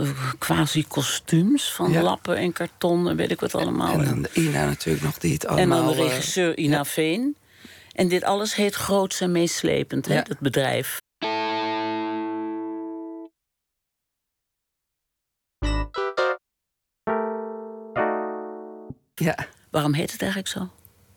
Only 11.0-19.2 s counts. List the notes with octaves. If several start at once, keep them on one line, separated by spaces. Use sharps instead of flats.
E4 A4
G#1 D4 B5 A#6 E7
G4 B4 E5
F#4 A#4 C5 D5 D#5 F5
A3 G4 A#4
A3 D#4 F#4 D5 D#5 F5